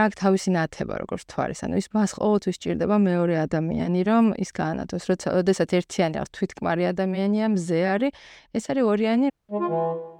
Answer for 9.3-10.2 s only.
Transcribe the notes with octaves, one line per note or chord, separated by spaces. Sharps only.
G#3
F4
E3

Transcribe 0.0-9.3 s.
აქვს თავისი ნათება, როგორც თვარის. ანუ ის მას ყოველთვის ჭირდება მეორე ადამიანი, რომ ის გაანათოს, როცა ოდესაც ერთიანი აქვს თვითკმარი ადამიანია, მზე არის, ეს არის ორიანი,